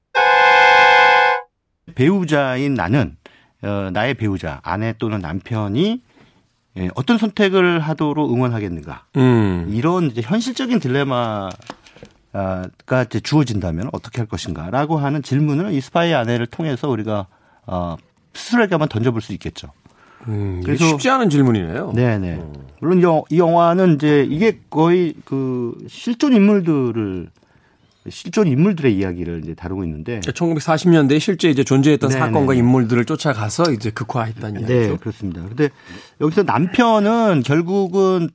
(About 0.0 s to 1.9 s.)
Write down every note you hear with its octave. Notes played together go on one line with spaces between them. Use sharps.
B4 C5 F#5 G#5 A5 C6